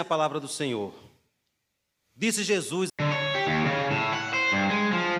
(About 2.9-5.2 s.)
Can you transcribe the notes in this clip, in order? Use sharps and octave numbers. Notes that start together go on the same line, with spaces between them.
D3
C#5
G4
D#2
C#3
A2
F#5
C5
G2
G#3
F3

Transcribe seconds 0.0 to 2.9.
a palavra do Senhor. Disse Jesus